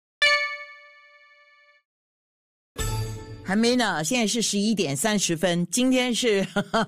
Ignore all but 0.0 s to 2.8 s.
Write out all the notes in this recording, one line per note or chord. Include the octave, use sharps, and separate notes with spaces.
D5 C#7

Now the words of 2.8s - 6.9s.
还没呢，现在是十一点三十分。今天是